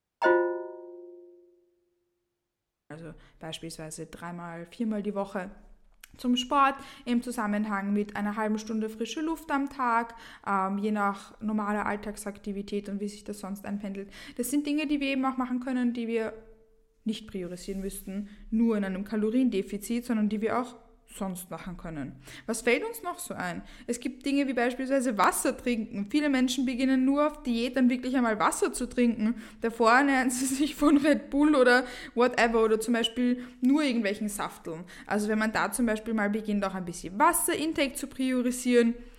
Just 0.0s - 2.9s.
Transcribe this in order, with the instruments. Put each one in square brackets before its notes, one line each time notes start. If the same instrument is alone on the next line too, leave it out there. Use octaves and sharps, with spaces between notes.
[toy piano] F4 F#4 C5 D#5 G5 A#5